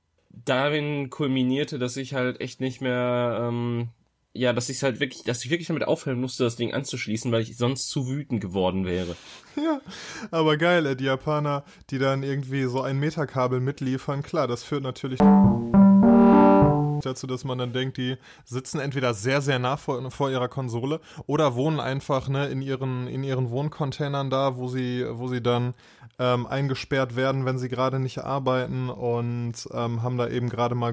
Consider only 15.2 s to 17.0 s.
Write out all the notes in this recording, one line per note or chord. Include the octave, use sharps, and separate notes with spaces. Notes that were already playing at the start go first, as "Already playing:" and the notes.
Already playing: D3 G3
A#2
G3
G3 A#3
D4
D3